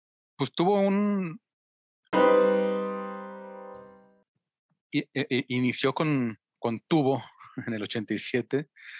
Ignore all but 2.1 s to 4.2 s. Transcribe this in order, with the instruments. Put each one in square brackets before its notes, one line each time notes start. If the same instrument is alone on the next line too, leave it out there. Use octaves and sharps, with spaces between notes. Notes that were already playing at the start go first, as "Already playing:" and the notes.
[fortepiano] G3 C4 D#4 B4